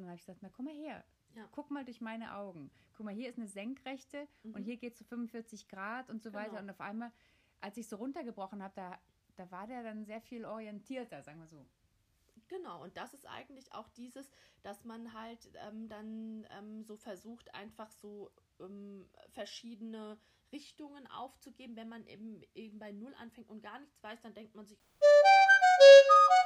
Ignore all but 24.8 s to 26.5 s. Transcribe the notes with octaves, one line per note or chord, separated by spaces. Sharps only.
D5
G5
G6
F#5
C#5
D#6
F#5